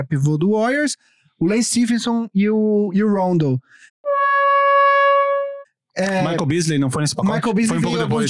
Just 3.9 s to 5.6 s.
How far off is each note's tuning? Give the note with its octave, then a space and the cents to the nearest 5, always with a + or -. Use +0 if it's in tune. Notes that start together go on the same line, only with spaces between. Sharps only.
C#5 +15